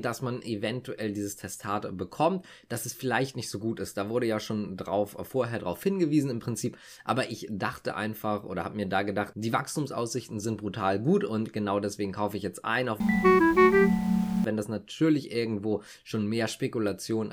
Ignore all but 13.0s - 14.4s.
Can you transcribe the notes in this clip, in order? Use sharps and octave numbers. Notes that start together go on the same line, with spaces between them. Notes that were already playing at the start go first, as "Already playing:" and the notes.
Already playing: G3 A3
F#3
F#4
E4
A3 F#4
F#3 G4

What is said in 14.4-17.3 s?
wenn das natürlich irgendwo schon mehr Spekulation